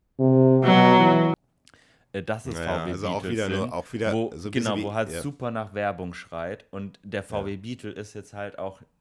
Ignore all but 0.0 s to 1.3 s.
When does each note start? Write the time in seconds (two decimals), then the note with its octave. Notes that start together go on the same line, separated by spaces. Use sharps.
0.19 C3
0.64 B2 F#3
0.99 E3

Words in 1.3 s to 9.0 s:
äh, dass es Naja, VW also auch Beatles wieder nur- sind, auch wieder wo, so genau, wo halt ja. super nach Werbung schreit. Und der VW Beetle ist jetzt halt auch,